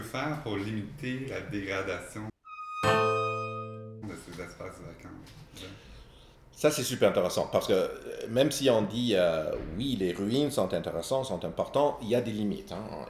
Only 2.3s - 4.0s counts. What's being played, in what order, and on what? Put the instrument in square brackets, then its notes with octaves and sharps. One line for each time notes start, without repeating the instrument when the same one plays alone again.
[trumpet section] D#6
[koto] A2 A3 [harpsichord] C5